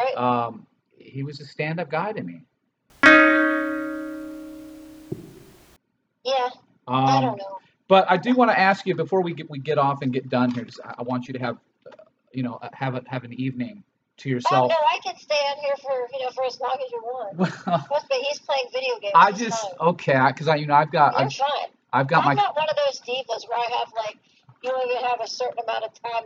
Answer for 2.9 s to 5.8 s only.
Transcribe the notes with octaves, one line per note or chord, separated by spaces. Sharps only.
C#4 D#4